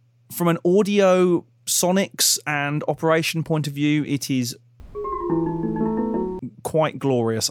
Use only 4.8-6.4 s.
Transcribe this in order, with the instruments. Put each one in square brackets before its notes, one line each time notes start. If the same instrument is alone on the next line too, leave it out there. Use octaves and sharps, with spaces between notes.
[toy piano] G#4
G4
F#4
F4
[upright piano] E3 [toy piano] E4
[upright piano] E3 [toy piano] D#4
[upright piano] A3 [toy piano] D#4
[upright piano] A3 [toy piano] D#4
[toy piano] E4
[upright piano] B3 [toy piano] E4
[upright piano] F#3 [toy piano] E4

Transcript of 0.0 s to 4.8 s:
from an audio, sonics, and operation point of view, it is